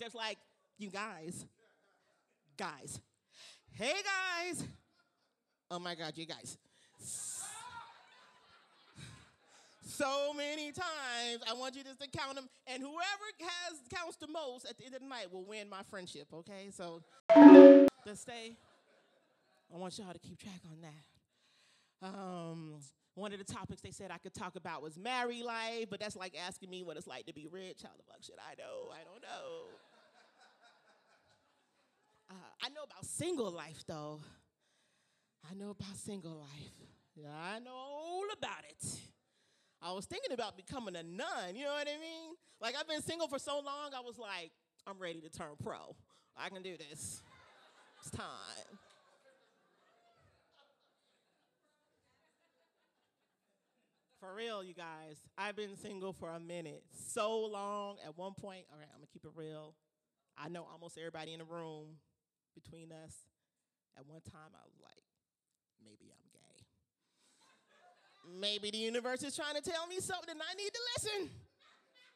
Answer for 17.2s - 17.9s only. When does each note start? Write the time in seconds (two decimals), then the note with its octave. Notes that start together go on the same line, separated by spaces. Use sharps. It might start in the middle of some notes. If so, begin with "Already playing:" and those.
17.30 E5
17.36 D4
17.42 C#4
17.48 F#4
17.54 C#5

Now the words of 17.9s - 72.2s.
just stay. I want y'all to keep track on that. Um, one of the topics they said I could talk about was married life, but that's like asking me what it's like to be rich. How the fuck should I know? I don't know. Uh, I know about single life though. I know about single life. Yeah, I know all about it. I was thinking about becoming a nun, you know what I mean? Like, I've been single for so long, I was like, I'm ready to turn pro. I can do this. It's time. For real, you guys, I've been single for a minute. So long. At one point, all right, I'm gonna keep it real. I know almost everybody in the room between us. At one time, I was like, maybe I'm gay. Maybe the universe is trying to tell me something and I need to listen.